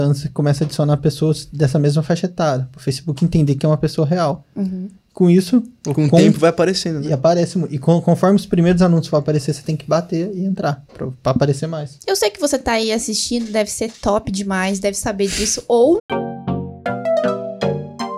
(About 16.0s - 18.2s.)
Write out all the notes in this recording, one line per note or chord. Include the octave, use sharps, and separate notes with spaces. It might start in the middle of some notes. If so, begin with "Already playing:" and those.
F2 C#3 F#3 A#3 G5
F2 C#3 F#3 A#3
B2 G3 B3 F5
E5
D#5
B2 G3 B3 E5
F#2 D3 G3 A#3 G#5
G3 A#3 C6